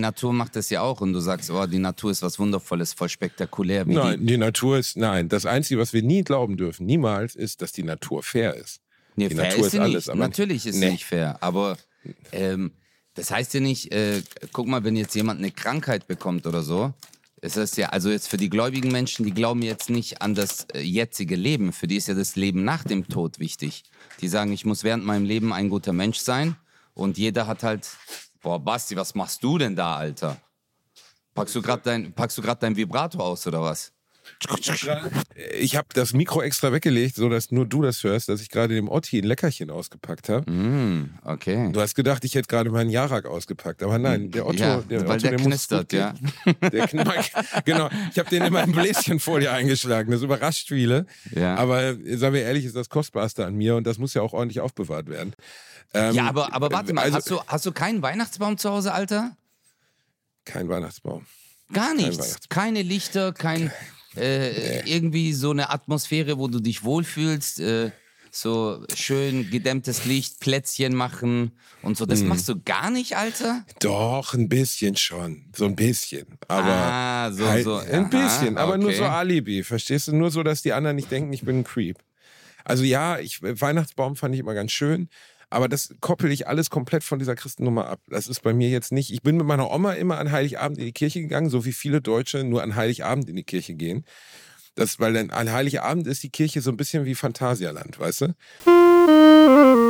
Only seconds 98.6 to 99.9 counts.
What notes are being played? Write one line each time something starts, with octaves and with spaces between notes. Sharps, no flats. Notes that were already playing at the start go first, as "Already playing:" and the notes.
F4
D#4
C4
D4
C4
A#3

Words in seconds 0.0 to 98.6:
Natur macht das ja auch und du sagst, oh, die Natur ist was Wundervolles, voll spektakulär. Nein, Die, die Natur ist, nein, das Einzige, was wir nie glauben dürfen, niemals, ist, dass die Natur fair ist. nee, die fair Natur ist ist alles, Natürlich ist sie Nee. nicht fair, aber ähm, das heißt ja nicht, äh, guck mal, wenn jetzt jemand eine Krankheit bekommt oder so, ist das ja, also jetzt für die gläubigen Menschen, die glauben jetzt nicht an das äh, jetzige Leben, für die ist ja das Leben nach dem Tod wichtig. Die sagen, ich muss während meinem Leben ein guter Mensch sein und jeder hat halt, boah, Basti, was machst du denn da, Alter? Packst du gerade dein, grad dein Vibrator aus oder was? Ich habe das Mikro extra weggelegt, sodass nur du das hörst, dass ich gerade dem Otti ein Leckerchen ausgepackt habe. Mm, okay. Du hast gedacht, ich hätte gerade meinen Jarak ausgepackt, aber nein, der Otto, ja, der weil Otto, der muss knistert, ja. Der kn genau, ich habe den in meine Bläschenfolie eingeschlagen. Das überrascht viele. Ja. Aber äh, sagen wir ehrlich, ist das Kostbarste an mir und das muss ja auch ordentlich aufbewahrt werden. Ähm, Ja, aber, aber warte mal, also- hast, du, hast du keinen Weihnachtsbaum zu Hause, Alter? Kein Weihnachtsbaum. Gar nichts. Weihnachtsbaum. Keine Lichter, kein äh, irgendwie so eine Atmosphäre, wo du dich wohlfühlst. Äh, so schön gedämmtes Licht, Plätzchen machen und so. Das Mhm. machst du gar nicht, Alter? Doch, ein bisschen schon. So ein bisschen. Aber ah, so, halt, so. ein aha, bisschen, aber nur okay. so Alibi, verstehst du? Nur so, dass die anderen nicht denken, ich bin ein Creep. Also ja, ich, Weihnachtsbaum fand ich immer ganz schön, aber das koppel ich alles komplett von dieser Christennummer ab. Das ist bei mir jetzt nicht. Ich bin mit meiner Oma immer an Heiligabend in die Kirche gegangen, so wie viele Deutsche nur an Heiligabend in die Kirche gehen. Das, weil dann an Heiligabend ist die Kirche so ein bisschen wie Phantasialand, weißt du?